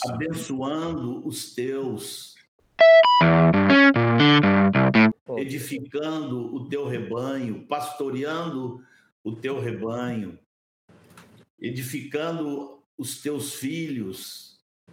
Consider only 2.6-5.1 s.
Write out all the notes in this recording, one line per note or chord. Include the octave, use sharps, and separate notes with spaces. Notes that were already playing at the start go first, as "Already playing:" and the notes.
E5
B5
E2
G2
C#4
A#2
D3
G2
C2
A2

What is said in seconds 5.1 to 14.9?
edificando o teu rebanho, pastoreando o teu rebanho, edificando os teus filhos.